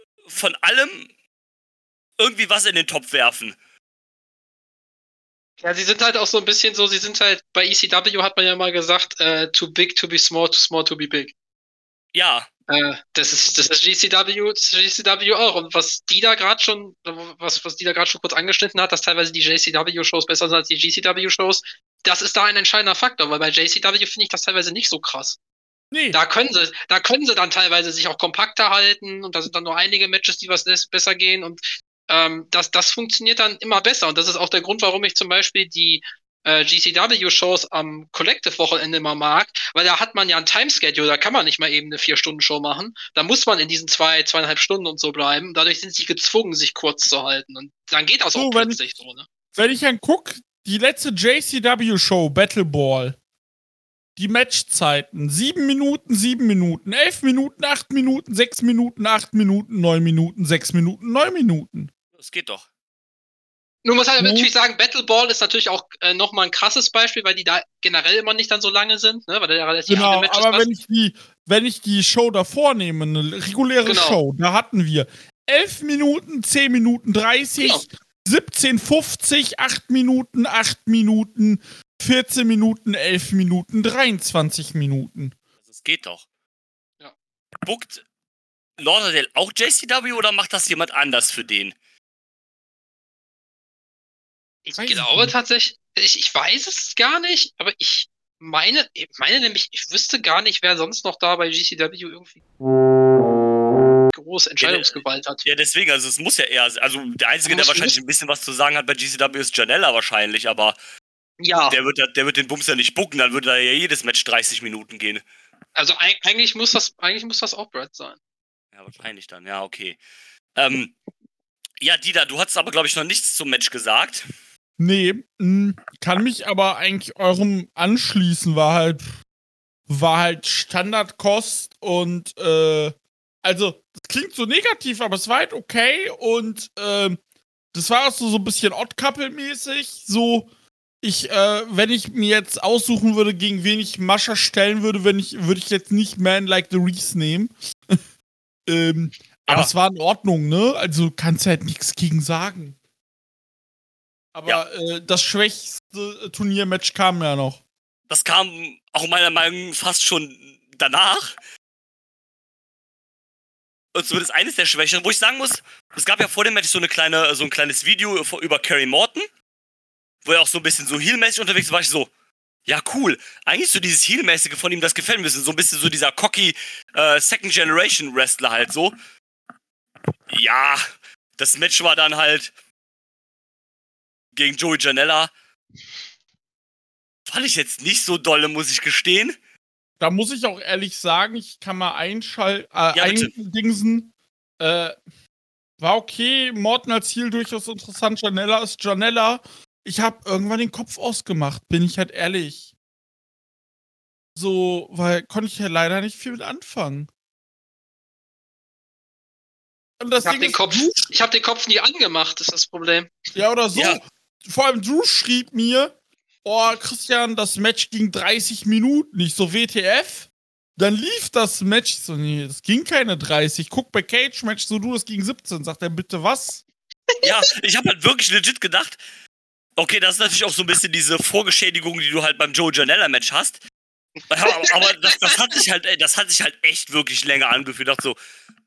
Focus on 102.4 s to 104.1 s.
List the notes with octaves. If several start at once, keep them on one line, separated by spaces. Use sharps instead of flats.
C3
A#2
C3